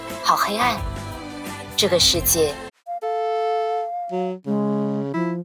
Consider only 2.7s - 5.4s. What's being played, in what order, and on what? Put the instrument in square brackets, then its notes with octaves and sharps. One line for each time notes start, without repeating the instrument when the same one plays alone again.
[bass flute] F5
[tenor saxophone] A4 [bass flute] F5
[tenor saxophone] F#3
[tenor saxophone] C#3 [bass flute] G#3
[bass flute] F3 [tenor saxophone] E4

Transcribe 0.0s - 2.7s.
好黑暗。这个世界